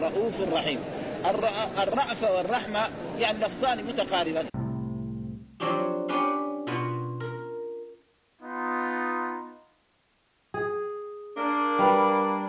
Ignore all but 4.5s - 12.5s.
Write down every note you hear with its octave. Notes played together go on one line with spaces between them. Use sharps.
C2 A2 C3
F3 F#3 C4 D4 F#4 G4
B3 C#4 D4 G4 B4 F5
B2 B3 F4 F#4
A#4
B3 D#4 F4
G#4
A#3 D4
G3 B4 F5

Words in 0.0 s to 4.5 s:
رؤوف رحيم. الرأفة والرحمة يعني لفظان متقاربان.